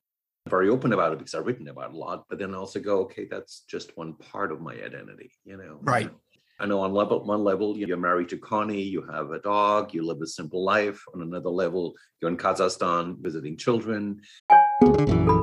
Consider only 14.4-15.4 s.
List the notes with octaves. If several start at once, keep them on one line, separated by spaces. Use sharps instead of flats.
C#5 G5 G#5
D2 B3 G#4
G2 D3
A#1 F#2 E3
A4 B5